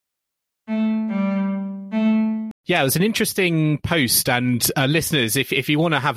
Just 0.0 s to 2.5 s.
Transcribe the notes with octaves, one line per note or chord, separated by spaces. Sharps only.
A3
G3
A3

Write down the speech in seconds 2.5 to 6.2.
Yeah, it was an interesting post, and uh, listeners, if if you want to have